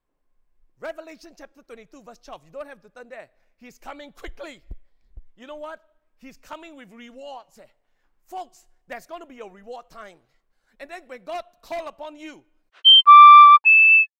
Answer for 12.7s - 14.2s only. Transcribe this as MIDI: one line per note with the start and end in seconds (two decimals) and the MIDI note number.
12.85 13.00 103
13.07 13.56 86
13.65 14.02 100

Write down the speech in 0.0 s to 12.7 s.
Revelation chapter 22, verse 12. You don't have to turn there. He's coming quickly. You know what? He's coming with rewards. Eh? Folks, there's going to be a reward time. And then when God call upon you,